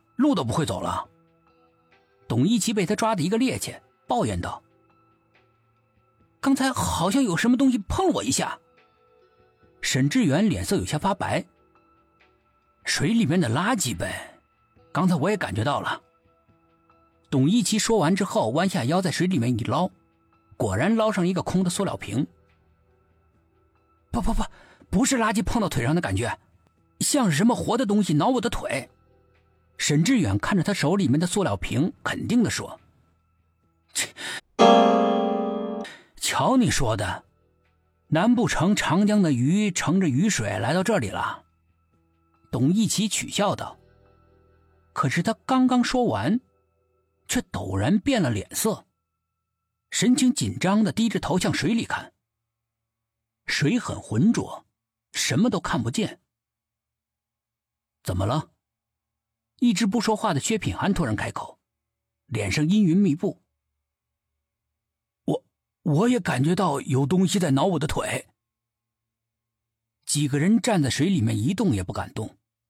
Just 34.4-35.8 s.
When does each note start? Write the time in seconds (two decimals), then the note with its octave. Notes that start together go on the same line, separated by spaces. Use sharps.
34.59 G3 A3 A#3 C4 G#4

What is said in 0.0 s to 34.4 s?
路都不会走了！”董一奇被他抓的一个趔趄，抱怨道：“刚才好像有什么东西碰了我一下。”沈志远脸色有些发白。水里面的垃圾呗，刚才我也感觉到了。董一奇说完之后，弯下腰在水里面一捞，果然捞上一个空的塑料瓶。不不不，不是垃圾碰到腿上的感觉，像是什么活的东西挠我的腿。沈志远看着他手里面的塑料瓶，肯定的说：“切，